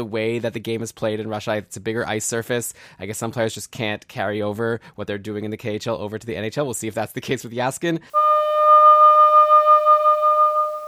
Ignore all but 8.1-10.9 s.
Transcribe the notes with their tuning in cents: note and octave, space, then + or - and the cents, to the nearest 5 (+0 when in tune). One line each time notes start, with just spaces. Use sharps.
D#5 -45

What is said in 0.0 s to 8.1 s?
way that the game is played in Russia. It's a bigger ice surface. I guess some players just can't carry over what they're doing in the KHL over to the NHL. We'll see if that's the case with Jaskin.